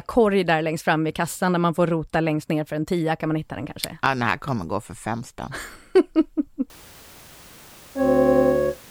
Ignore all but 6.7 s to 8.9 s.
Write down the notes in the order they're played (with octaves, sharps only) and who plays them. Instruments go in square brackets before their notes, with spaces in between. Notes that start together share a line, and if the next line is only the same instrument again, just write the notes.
[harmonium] D2 C#5 [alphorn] C4